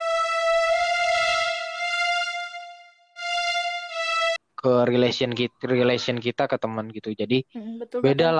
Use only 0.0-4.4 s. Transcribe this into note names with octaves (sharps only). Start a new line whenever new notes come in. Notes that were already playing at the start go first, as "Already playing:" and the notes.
Already playing: E5
F5
E5
F5
F5
E5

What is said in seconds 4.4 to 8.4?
ke relation kita relation kita ke teman gitu. Jadi hmm, betul, beda betul.